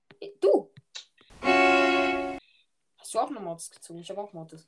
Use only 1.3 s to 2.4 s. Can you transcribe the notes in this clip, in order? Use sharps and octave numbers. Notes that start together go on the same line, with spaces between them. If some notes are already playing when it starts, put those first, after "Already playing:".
C#4 F4 F#4 E5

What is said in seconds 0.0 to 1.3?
du!